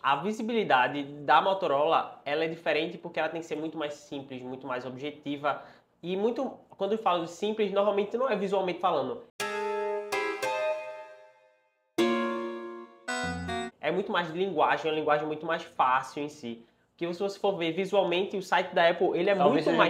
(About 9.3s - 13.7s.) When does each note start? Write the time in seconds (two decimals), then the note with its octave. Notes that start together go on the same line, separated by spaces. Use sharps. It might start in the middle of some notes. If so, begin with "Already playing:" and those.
9.40 G#3 A4
10.12 E4 G4 G#4 C5
10.43 C5 D#5 A5
11.98 A#3 F4 C#5 D5
13.08 B3 E5 C6 F6
13.23 F2
13.48 A#3 F#4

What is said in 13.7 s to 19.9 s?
É muito mais de linguagem, é uma linguagem muito mais fácil em si. Porque se você for ver visualmente, o site da Apple, ele é Talvez muito mais,